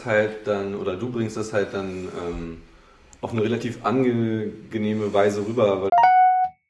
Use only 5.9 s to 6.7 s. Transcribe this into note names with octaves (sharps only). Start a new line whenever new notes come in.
F5
A#5
F#5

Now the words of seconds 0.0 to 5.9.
halt dann, oder du bringst das halt dann ähm, auf eine relativ angenehme Weise rüber, weil